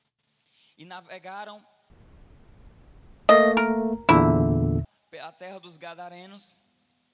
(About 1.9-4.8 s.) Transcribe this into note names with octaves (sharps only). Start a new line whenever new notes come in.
A3 A#3 D#5
A#4
E2 A#2 D3 E4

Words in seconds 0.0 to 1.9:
E navegaram